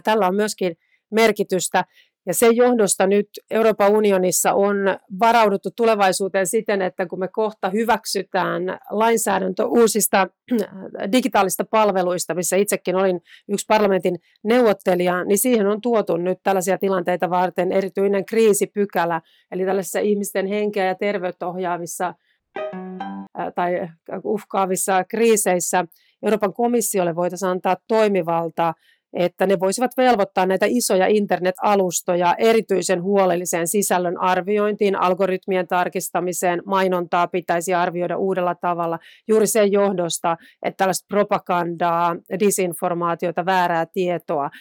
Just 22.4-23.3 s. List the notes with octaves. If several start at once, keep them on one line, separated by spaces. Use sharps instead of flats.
G4 D#5
F#3
G2 G5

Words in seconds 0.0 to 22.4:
Tällä on myöskin merkitystä. Ja sen johdosta nyt Euroopan unionissa on varauduttu tulevaisuuteen siten, että kun me kohta hyväksytään lainsäädäntö uusista digitaalista palveluista, missä itsekin olin yksi parlamentin neuvottelija, niin siihen on tuotu nyt tällaisia tilanteita varten erityinen kriisipykälä, eli tällaisissa ihmisten henkeä ja terveyttä ohjaavissa